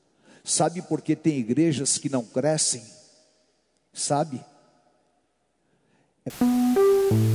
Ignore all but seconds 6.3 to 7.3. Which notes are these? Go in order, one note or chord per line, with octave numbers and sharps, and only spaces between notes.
B3
G4
A2